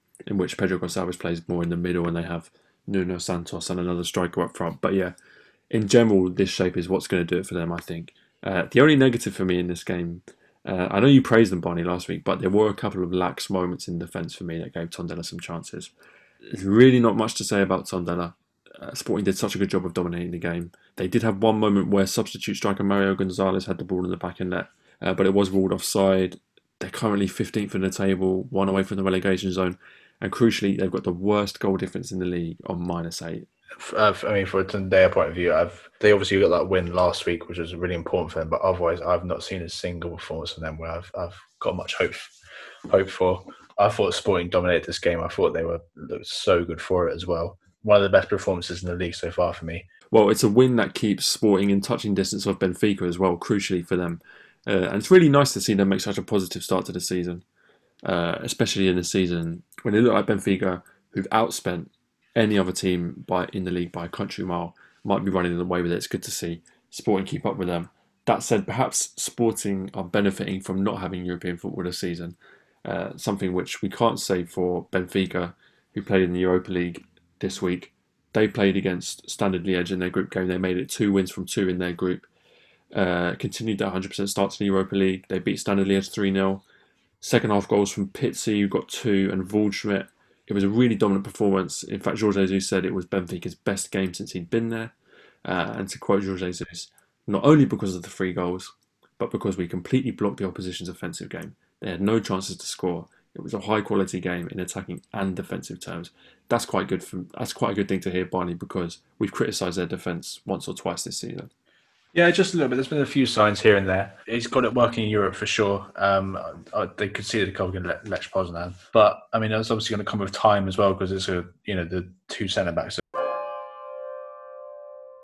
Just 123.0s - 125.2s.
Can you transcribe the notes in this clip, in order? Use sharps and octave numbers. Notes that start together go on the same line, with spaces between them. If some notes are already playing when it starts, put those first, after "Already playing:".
C5 D5 F5 G#5